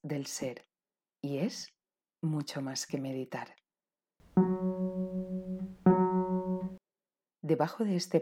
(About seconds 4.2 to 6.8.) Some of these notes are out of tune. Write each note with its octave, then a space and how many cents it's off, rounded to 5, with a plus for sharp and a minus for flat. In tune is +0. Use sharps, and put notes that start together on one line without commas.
F#3 +5
F#3 +0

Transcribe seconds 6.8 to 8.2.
Debajo de este